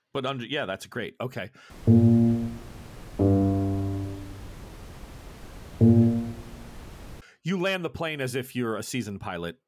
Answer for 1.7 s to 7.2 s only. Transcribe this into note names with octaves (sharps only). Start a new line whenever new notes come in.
A#2
G2
A#2